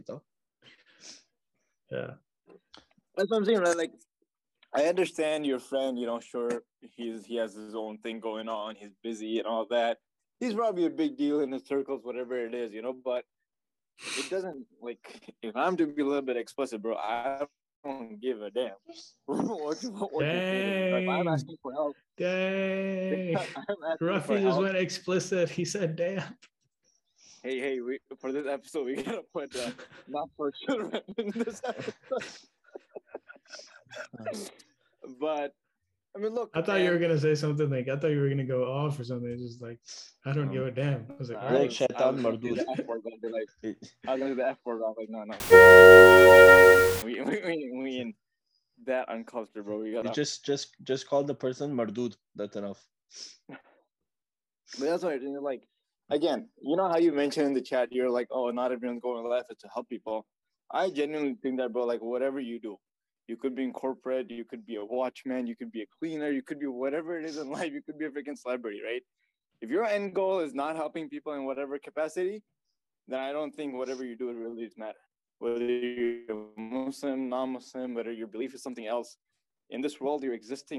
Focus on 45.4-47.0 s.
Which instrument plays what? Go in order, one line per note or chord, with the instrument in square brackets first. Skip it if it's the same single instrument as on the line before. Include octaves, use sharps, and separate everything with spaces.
[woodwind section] F#2 A#4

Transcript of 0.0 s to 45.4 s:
it though. yeah, That's what I'm saying, right? Like, I understand your friend. You know, sure, he's he has his own thing going on. He's busy and all that. He's probably a big deal in his circles, whatever it is, you know. But it doesn't like if I'm to be a little bit explicit, bro. I don't give a damn. what, you- what, what you. Like, I'm asking for help. dang. I'm for Ruffy just help. went explicit. He said, "Damn." Hey, hey, we, for this episode, we gotta put uh, not for children in this episode. but I mean, look. I thought you were gonna say something like I thought you were gonna go off or something. Just like I don't give a damn. I was like, I all Like was- I was gonna do Mardud. the F word, I'd be like, I was gonna do the F word. I was like, no, no,